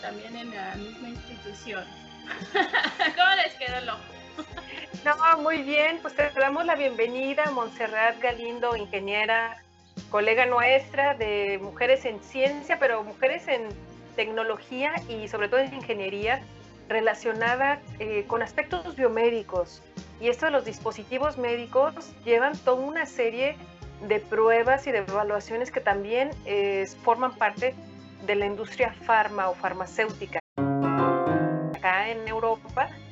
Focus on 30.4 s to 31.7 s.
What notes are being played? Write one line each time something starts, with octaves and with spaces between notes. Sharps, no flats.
C#3
C#4 E4 E5 F5
B3 C4 F4 G4
D#3 E3